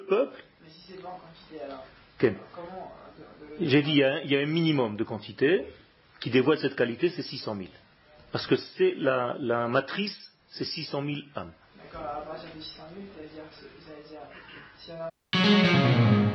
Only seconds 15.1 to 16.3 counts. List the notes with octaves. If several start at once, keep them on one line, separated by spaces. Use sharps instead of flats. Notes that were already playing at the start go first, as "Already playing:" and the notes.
F#3
G#3
F#3
F3
C#3
B2
A#2
G#2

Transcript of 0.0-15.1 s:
peuple, Mais si c'est devant en quantité, alors. ok Comment. euh, J'ai dit, il y, a un, il y a un minimum de quantité qui dévoile cette qualité, c'est 600 000. Parce que c'est la, la matrice, c'est 600 000 âmes. D'accord, à partir de 600 000, c'est-à-dire, s'il y en a